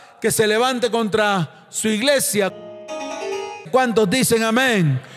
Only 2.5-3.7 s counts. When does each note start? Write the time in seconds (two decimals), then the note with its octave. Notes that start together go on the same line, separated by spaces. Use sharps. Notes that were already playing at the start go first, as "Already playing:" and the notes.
Already playing: A2 F3 G#3 D#4
2.88 C#4 D#4
3.00 C#4 D#4
3.10 D4 E4
3.21 G4 A4
3.32 G#4 A#4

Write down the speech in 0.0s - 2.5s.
que se levante contra su iglesia.